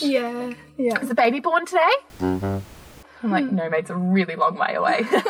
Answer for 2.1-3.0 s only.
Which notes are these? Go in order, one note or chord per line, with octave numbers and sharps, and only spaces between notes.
F#2
G2